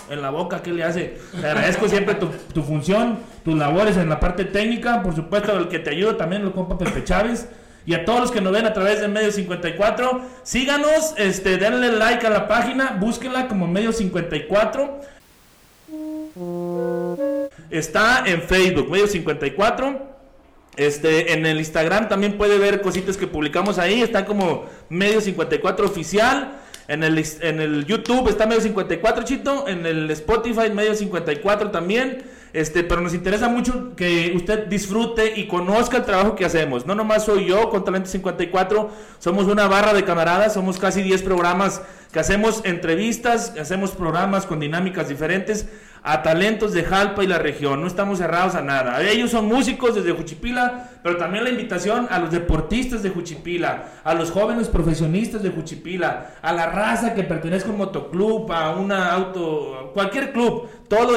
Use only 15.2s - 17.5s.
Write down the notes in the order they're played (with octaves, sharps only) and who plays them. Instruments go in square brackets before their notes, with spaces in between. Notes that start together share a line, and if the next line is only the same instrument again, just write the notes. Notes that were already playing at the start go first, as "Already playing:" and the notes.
[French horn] D#4
F3
[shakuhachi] B4
[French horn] D4 [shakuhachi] C#5